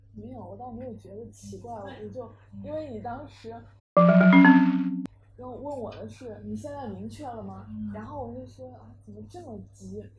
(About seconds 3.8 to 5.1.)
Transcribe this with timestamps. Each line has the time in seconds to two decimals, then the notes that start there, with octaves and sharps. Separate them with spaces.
3.97 F3
4.09 F#3
4.21 F#3
4.33 C#4
4.45 C4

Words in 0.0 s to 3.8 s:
没有，我倒没有觉得奇怪，我就因为你当时